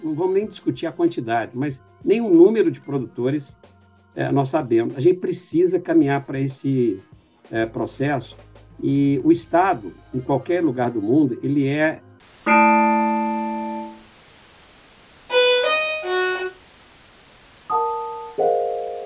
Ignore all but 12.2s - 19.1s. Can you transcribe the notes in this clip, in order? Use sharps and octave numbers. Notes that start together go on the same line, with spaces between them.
A3 E4 D5 A5 C7 D7
B4
D#5
F#4
A#4 F#5 A5 D#6
G#4 A#4 C5 D#5 F5 F#5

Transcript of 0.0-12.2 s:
Não vamos nem discutir a quantidade, mas nem o número de produtores é, nós sabemos. A gente precisa caminhar para esse é, processo e o Estado, em qualquer lugar do mundo, ele é,